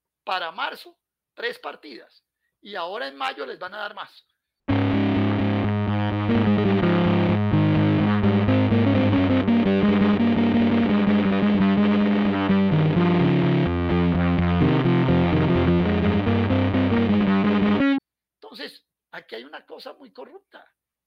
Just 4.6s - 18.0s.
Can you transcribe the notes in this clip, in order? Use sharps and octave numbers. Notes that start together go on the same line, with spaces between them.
G#2 C#4
G#2
G#2
G#2
G#2
G#2
G#2
A#3
G#2
G#3
G#2 G#3
G3
G#2 F3
G#2
G#2
G#2 D#3
G#2
G#2
G#2 G3
G#2 C4
G#2 A#3
C#4
G2 C4
C#4
G2
C4
G2
A#3
G2 G3
G#3
G2
G#3
G2
A#3
G2 A#3
A#3
G2
A#3
G2
G#3
G2 G#3
G3
G2
G#3
G2
G3
G2 G#3
G2
G2
G2 G3
G2 D#3
G2 F3
C#3
C#3
F2
F2
F2
F2
C3 D#3
C3 F3
F2 F3
C3 D#3
F3
F2
F3
F2
G#3
G2 G#3
G2 A#3
G2 C4
G2 C4
A#3
G2
G#3
G2
G3
G2 G#3
G#3
G2
C#4